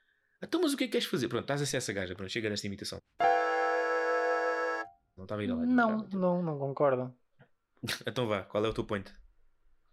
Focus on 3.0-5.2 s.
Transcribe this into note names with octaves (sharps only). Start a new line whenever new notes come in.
E4 A4 B4 C#5 F5 G5